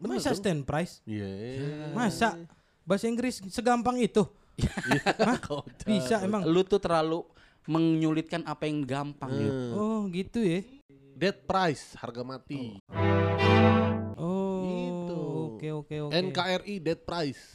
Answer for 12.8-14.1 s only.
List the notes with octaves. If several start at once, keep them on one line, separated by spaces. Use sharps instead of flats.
G2 E3 G3
G2 E3 A3 G4 B4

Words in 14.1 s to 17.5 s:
Oh, Gitu. Oke, oke, oke. NKRI dead price.